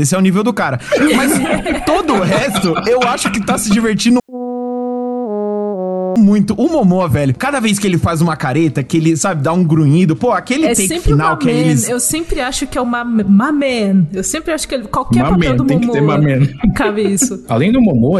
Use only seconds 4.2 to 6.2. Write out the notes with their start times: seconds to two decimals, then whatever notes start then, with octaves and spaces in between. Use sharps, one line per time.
4.31 B3
5.27 G#3
5.75 F#3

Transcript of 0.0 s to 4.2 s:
Esse é o nível do cara. Mas todo o resto, eu acho que tá se divertindo